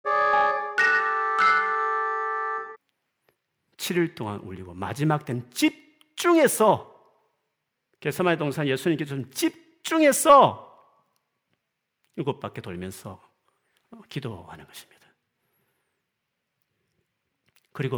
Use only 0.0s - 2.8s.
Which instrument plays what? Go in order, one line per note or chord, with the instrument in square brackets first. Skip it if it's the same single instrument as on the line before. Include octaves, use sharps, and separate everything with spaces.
[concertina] G#4 C#5 D5
[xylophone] G#5
[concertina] G4 A4 [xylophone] F#6 A#6 E7
[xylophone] E6 F#6 C7